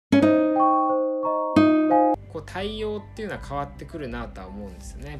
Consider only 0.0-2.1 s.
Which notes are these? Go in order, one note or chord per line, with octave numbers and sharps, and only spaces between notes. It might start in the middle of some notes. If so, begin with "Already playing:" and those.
C#4
D#4 C5
G5 C#6
C5
D#5 A#5 C#6
D#4 F4
C5 F5 G#5